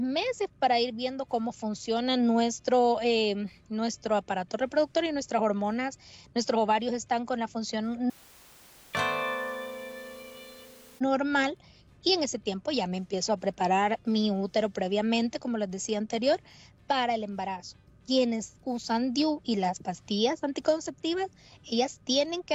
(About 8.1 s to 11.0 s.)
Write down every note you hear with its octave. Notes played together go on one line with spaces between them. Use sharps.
A3 B3 C5 D5